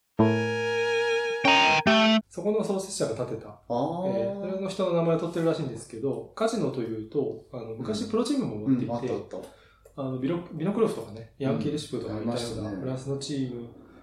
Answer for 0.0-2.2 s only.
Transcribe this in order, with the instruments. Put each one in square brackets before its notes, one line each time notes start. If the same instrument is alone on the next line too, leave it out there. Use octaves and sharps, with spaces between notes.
[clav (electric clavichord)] A2 A3 E4 [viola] A#4 G#5
[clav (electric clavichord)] C#4 [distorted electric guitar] G5 A#5
[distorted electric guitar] A3 [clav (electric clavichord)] G4